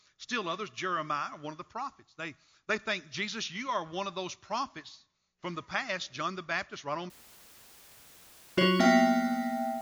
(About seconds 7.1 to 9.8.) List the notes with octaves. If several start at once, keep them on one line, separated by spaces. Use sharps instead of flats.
F#3 F4 F#4 C#5
A#3 B3 E5 G5